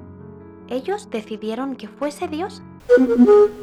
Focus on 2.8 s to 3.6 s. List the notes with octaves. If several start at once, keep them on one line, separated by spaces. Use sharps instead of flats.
B4
C4
A#4
B3
G#4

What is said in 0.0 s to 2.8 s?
Ellos decidieron que fuese Dios